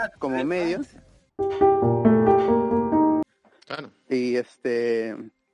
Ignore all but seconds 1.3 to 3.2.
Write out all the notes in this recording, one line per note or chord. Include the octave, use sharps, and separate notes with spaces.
G4
G4
A#2
A3
G4
A#3
A#3
D#4